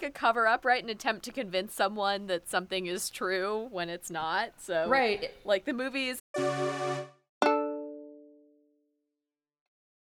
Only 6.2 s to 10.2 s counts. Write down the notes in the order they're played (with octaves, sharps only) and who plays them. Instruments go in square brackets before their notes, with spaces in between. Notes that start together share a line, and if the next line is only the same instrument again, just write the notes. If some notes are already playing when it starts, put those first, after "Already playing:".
[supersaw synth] C#3 F#4 D5
[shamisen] D4 A4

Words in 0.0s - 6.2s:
a cover up, right? An attempt to convince someone that something is true when it's not. So, Right. like the movies